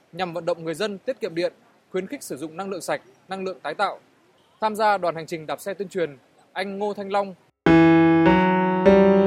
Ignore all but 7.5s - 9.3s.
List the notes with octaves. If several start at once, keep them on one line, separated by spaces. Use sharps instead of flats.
E3
F#3
G3